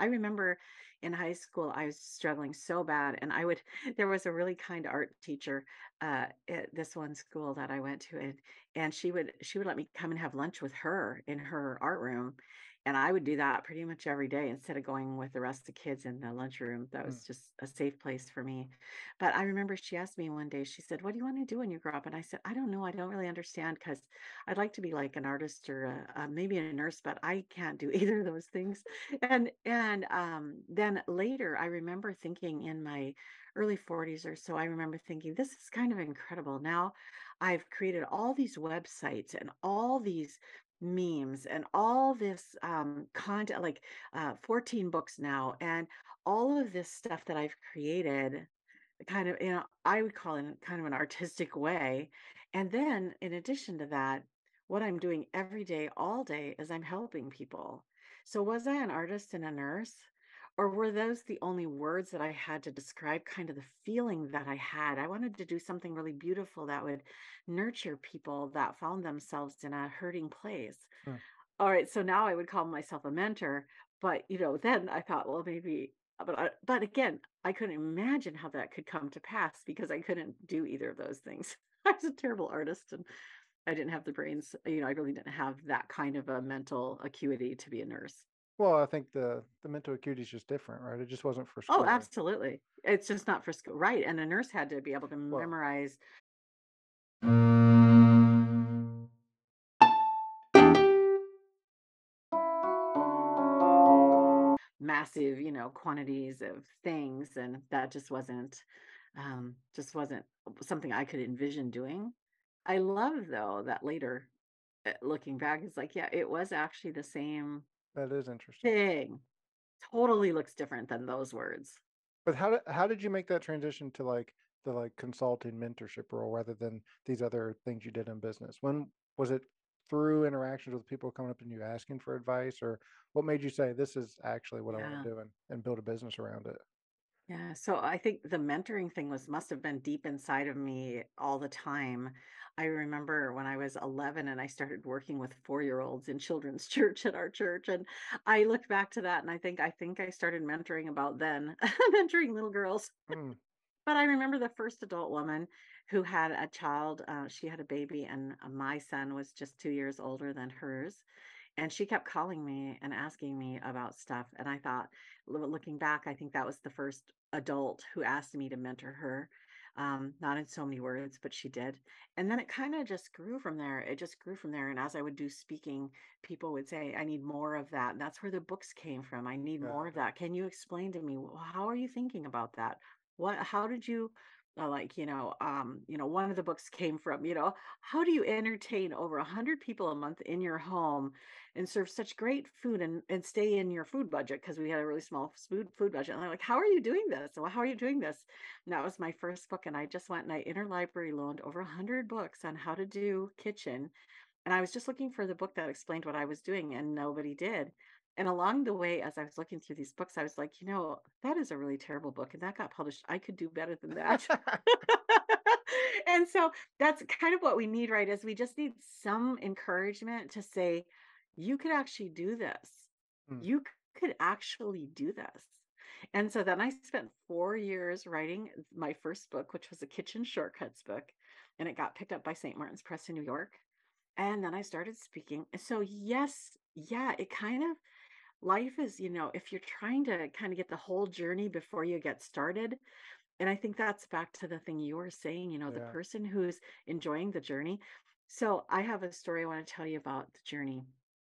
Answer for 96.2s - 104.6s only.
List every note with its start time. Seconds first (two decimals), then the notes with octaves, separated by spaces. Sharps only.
97.24 A#2 A#3
99.82 A5
100.55 E2 D4 G4
100.75 G4
102.32 E4
102.63 F#4
102.95 D3
103.37 C#4
103.60 F3
103.86 C#3
104.12 A4